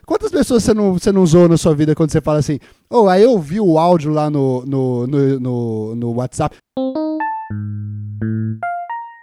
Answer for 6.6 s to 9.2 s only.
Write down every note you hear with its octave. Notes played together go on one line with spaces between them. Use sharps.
C4
D#4
A5
G#2
A2
F5
A#5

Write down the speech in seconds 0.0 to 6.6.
Quantas pessoas você não, você não usou na sua vida quando você fala assim, oh, aí eu vi o áudio lá no, no, no, no, no WhatsApp.